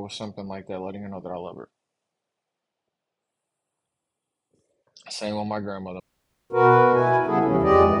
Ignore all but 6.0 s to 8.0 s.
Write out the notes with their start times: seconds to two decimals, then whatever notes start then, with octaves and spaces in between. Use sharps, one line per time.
6.53 B2 F#4 A#4 B4
6.95 E4 G#5
7.27 C#3 G3 B3 E4 G#4 A4
7.44 D#2 C3 E3 C#4
7.63 F2 G#3 G4 D5 D#5
7.84 E2 G2 E3